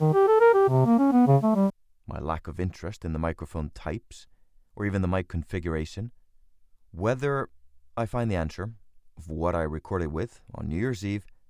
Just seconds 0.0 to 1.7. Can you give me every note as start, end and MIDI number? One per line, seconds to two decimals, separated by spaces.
0.01 0.11 51
0.13 0.27 67
0.28 0.40 69
0.41 0.50 70
0.54 0.67 67
0.68 0.85 48
0.85 0.98 58
0.99 1.12 61
1.12 1.26 59
1.27 1.37 49
1.43 1.54 57
1.55 1.66 55